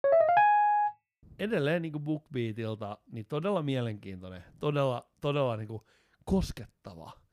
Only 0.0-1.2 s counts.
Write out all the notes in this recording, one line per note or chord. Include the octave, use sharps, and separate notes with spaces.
C#5
E5
D#5
F5
G#5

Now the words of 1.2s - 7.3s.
edelleen niin kuin BookBeatilta, niin todella mielenkiintoinen, todella, todella niin kuin koskettava